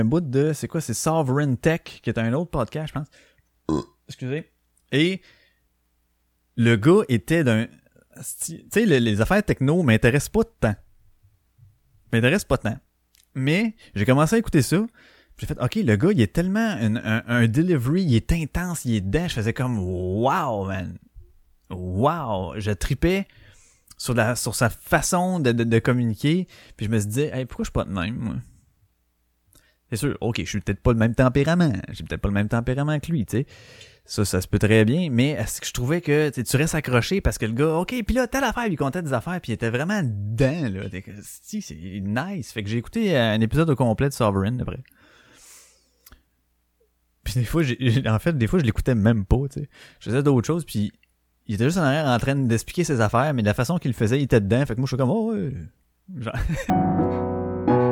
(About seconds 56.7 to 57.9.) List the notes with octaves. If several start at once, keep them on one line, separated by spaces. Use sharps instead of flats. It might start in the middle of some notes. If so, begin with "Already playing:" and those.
Already playing: G#1 F#2 E3 C#4 F#5
F#2 F#3 B3
B2 B3 G#5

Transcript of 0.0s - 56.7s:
bout de c'est quoi, c'est Sovereign Tech qui est un autre podcast, je pense. Excusez. Et le gars était d'un tu sais le- les affaires techno m'intéressent pas tant. M'intéressent pas tant. Mais j'ai commencé à écouter ça. J'ai fait OK, le gars, il est tellement un, un, delivery, il est intense, il est dedans, je faisais comme wow man. Wow, je tripais sur la sur sa façon de, de, de communiquer, puis je me suis dit hey, pourquoi je suis pas de même moi? C'est sûr, OK, je suis peut-être pas le même tempérament, j'ai peut-être pas le même tempérament que lui, tu sais. Ça, ça se peut très bien, mais est-ce que je trouvais que tu restes accroché parce que le gars, ok, puis là, telle affaire, il comptait des affaires, puis il était vraiment dedans, là. C'est nice. Fait que j'ai écouté euh, un épisode au complet de Sovereign, après. Puis des fois, j'ai- en fait, des fois, je l'écoutais même pas, tu sais. Je faisais d'autres choses, puis il était juste en arrière en train d'expliquer ses affaires, mais de la façon qu'il le faisait, il était dedans. Fait que moi, je suis comme, oh, ouais. Genre,